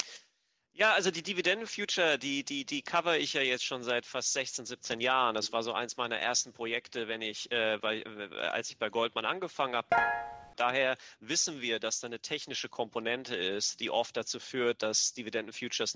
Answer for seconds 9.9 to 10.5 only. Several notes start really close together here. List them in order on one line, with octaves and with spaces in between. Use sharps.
F5 A#5 G#5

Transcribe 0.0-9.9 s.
Ja, also die Dividenden-Future, die, die, die cover ich ja jetzt schon seit fast 16, 17 Jahren. Das war so eins meiner ersten Projekte, wenn ich, äh, bei, äh, als ich bei Goldman angefangen habe.